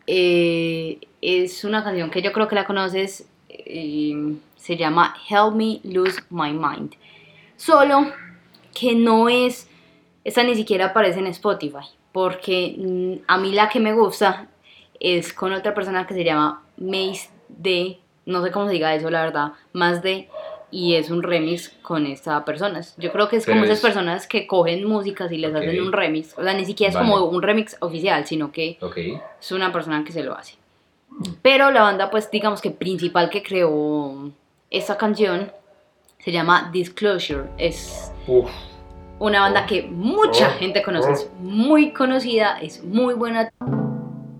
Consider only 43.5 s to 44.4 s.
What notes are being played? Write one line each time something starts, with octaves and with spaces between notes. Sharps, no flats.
B3
C#3
A3
E3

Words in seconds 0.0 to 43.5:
eh, es una canción que yo creo que la conoces. eh, se llama Help Me Lose My Mind. Solo que no es. Esta ni siquiera aparece en Spotify. Porque mm, a mí la que me gusta es con otra persona que se llama Mace D. No sé cómo se diga eso, la verdad. Más de. Y es un remix con esta persona. Yo creo que es Pero como esas es- personas que cogen músicas y les Ok. hacen un remix. O sea, ni siquiera es Vale. como un remix oficial, sino que Ok. es una persona que se lo hace. Pero la banda, pues digamos que principal que creó esta canción se llama Disclosure. Es Uf. una banda Oh. que mucha Oh. gente conoce, es muy conocida, es muy buena,